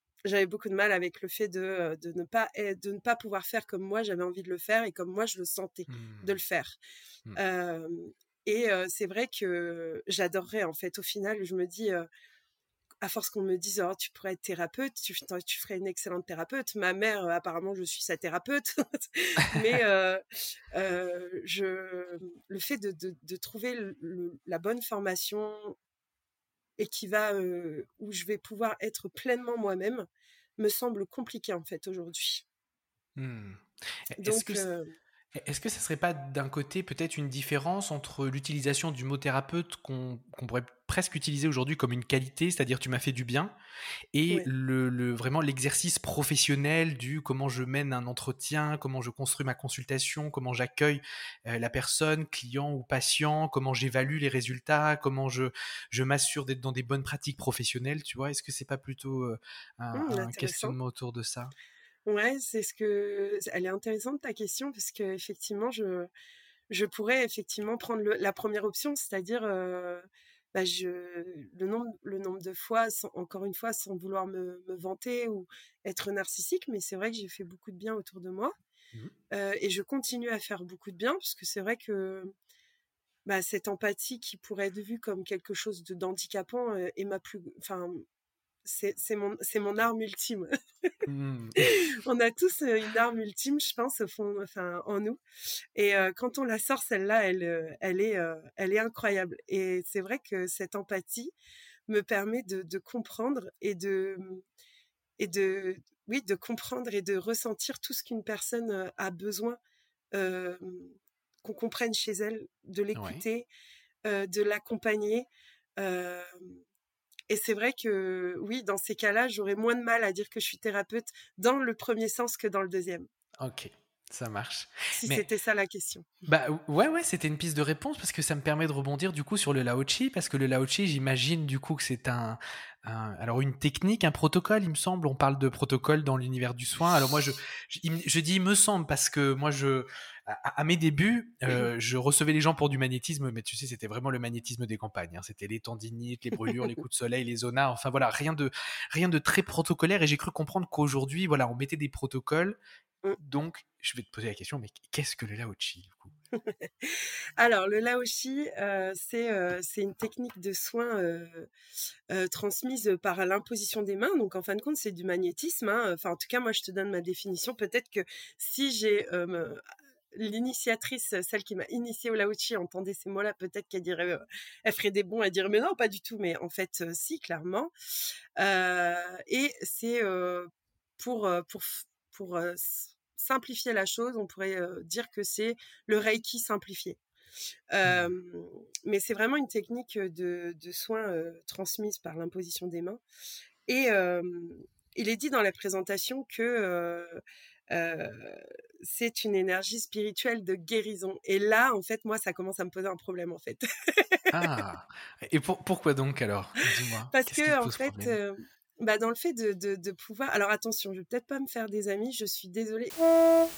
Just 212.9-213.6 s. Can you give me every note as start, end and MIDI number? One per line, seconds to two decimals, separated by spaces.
212.98 213.42 64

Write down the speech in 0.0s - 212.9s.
j'avais beaucoup de mal avec le fait de, de, ne pas de ne pas pouvoir faire comme moi j'avais envie de le faire et comme moi je le sentais de le mmh. faire. Mmh. Euh, et c'est vrai que j'adorerais, en fait, au final, je me dis, à force qu'on me dise, oh, tu pourrais être thérapeute, tu, tu ferais une excellente thérapeute. Ma mère, apparemment, je suis sa thérapeute. Mais je, le fait de, de, trouver la bonne formation et qui va, où je vais pouvoir être pleinement moi-même, me semble compliqué, en fait, aujourd'hui. Mmh. Donc, est-ce que ça serait pas d'un côté peut-être une différence entre l'utilisation du mot thérapeute qu'on pourrait presque utiliser aujourd'hui comme une qualité, c'est-à-dire tu m'as fait du bien, et le, vraiment l'exercice professionnel du comment je mène un entretien, comment je construis ma consultation, comment j'accueille euh, la personne, client ou patient, comment j'évalue les résultats, comment je, je m'assure d'être dans des bonnes pratiques professionnelles, tu vois? Est-ce que c'est pas plutôt euh, un, mmh, un questionnement autour de ça? Ouais, c'est ce que elle est intéressante ta question parce que effectivement je je pourrais effectivement prendre la première option, c'est-à-dire euh, bah, je, le nombre le nombre de fois, encore une fois, sans vouloir me, me vanter ou être narcissique, mais c'est vrai que j'ai fait beaucoup de bien autour de moi mmh euh, et je continue à faire beaucoup de bien parce que c'est vrai que bah, cette empathie qui pourrait être vue comme quelque chose de d'handicapant euh, est ma plus, enfin c'est mon, mon arme ultime. Mmh. on a tous une arme ultime, je pense, au fond, enfin, en nous. Et quand on la sort, celle-là, elle, elle, est, elle est incroyable. Et c'est vrai que cette empathie me permet de, de, comprendre et de, et de, oui, de comprendre et de ressentir tout ce qu'une personne a besoin, qu'on comprenne chez elle, de l'écouter, de l'accompagner. Et c'est vrai que oui, dans ces cas-là, j'aurais moins de mal à dire que je suis thérapeute dans le premier sens que dans le deuxième. Ok. Ça marche. Si c'était ça la question. Bah ouais, ouais, c'était une piste de réponse parce que ça me permet de rebondir du coup sur le Laochi parce que le Laochi, j'imagine du coup que c'est un, alors une technique, un protocole, il me semble. On parle de protocole dans l'univers du soin. Alors moi, je, je, dis il me semble parce que moi, je, à, mes débuts, euh, je recevais les gens pour du magnétisme, mais tu sais, c'était vraiment le magnétisme des campagnes. Hein. C'était les tendinites, les brûlures, les coups de soleil, les zonas. Enfin voilà, rien de, rien de très protocolaire. Et j'ai cru comprendre qu'aujourd'hui, voilà, on mettait des protocoles Mmh. Donc, je vais te poser la question, mais qu'est-ce que le Laochi du coup? Alors, le Laochi, euh, euh, c'est une technique de soins euh, transmise par l'imposition des mains. Donc, en fin de compte, c'est du magnétisme. Hein. Enfin, en tout cas, moi, je te donne ma définition. Peut-être que si j'ai l'initiatrice, celle qui m'a initiée au Laochi, entendait ces mots-là, peut-être qu'elle dirait, elle ferait des bons, elle dirait, mais non, pas du tout. Mais en fait, si, clairement. et c'est pour, pour pour simplifier la chose, on pourrait dire que c'est le Reiki simplifié. Mmh. mais c'est vraiment une technique de, soins transmise par l'imposition des mains. Et il est dit dans la présentation que c'est une énergie spirituelle de guérison. Et là, en fait, moi, ça commence à me poser un problème, en fait. ah, et pourquoi donc alors? Dis-moi. Parce que, en fait, bah, dans le fait de, de, de, pouvoir. Alors attention, je vais peut-être pas me faire des amis, je suis désolée.